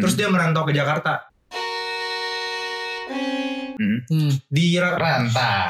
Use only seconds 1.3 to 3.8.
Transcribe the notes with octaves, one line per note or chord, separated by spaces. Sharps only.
F#4 A#4
C4 C#4